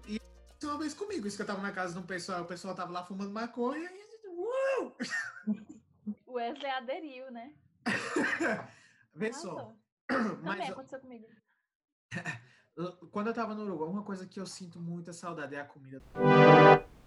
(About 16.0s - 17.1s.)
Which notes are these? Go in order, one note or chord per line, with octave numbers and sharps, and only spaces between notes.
D3 D#3 G3 B3 G4 B4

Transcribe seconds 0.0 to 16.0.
E isso uma vez comigo, isso que eu tava na casa de um pessoal, o pessoal tava lá fumando maconha e uau! O Wesley aderiu, né? Vê só. Arrasou. Mas Também aconteceu comigo. Quando eu tava no Uruguai, uma coisa que eu sinto muita saudade é a comida